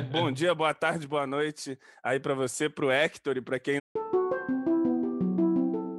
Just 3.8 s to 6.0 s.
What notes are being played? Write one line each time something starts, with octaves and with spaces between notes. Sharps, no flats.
A4
F#4
C5
C4
E4
B3
G4
F#3
E4
C4
A4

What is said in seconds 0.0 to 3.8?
bom dia, boa tarde, boa noite aí para você, para o Hector e para quem